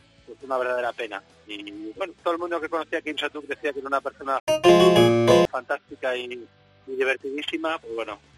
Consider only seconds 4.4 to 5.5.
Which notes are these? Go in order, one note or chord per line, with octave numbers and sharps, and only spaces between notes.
D#4
F3 G#3 F4
F#4
A#2 G#4
F3 G#3 B4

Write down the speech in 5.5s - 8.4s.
fantástica y, divertidísima, pues bueno,